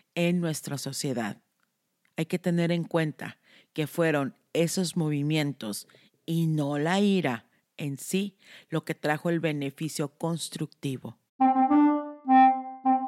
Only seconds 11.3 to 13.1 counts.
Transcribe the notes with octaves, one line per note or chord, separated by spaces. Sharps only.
C4
C4
D4
C4
C4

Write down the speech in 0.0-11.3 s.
en nuestra sociedad. Hay que tener en cuenta que fueron esos movimientos y no la ira en sí lo que trajo el beneficio constructivo.